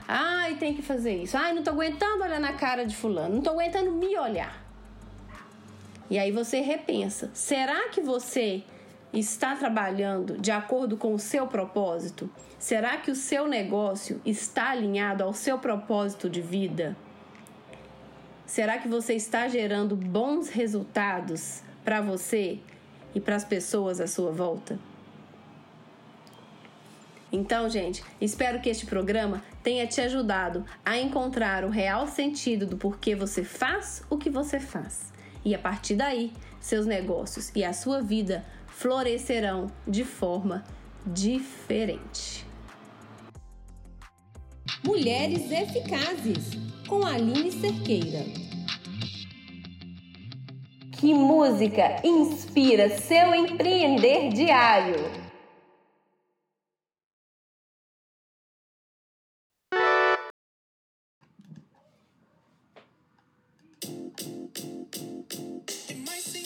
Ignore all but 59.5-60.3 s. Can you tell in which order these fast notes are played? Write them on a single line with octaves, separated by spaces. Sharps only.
F#4 A4 B4 E5 D5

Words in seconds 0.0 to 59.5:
Ai, tem que fazer isso. Ai, não tô aguentando olhar na cara de fulano. Não tô aguentando me olhar. E aí você repensa: será que você está trabalhando de acordo com o seu propósito? Será que o seu negócio está alinhado ao seu propósito de vida? Será que você está gerando bons resultados para você e para as pessoas à sua volta? Então, gente, espero que este programa tenha te ajudado a encontrar o real sentido do porquê você faz o que você faz. E a partir daí, seus negócios e a sua vida florescerão de forma diferente. Mulheres Eficazes, com Aline Cerqueira. Que música inspira seu empreender diário?